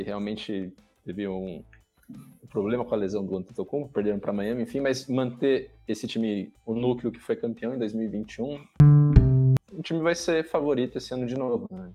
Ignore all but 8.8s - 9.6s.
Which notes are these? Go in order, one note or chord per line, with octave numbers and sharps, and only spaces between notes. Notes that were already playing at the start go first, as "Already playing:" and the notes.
Already playing: D3
C3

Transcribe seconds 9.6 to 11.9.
o time vai ser favorito esse ano de novo, né?